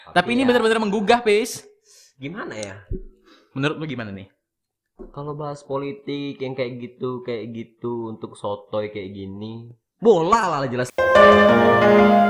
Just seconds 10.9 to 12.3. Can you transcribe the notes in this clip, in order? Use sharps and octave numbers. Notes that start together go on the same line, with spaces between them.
C5
G#3 D5
D5
A#2 A#4
D5
G#3
F5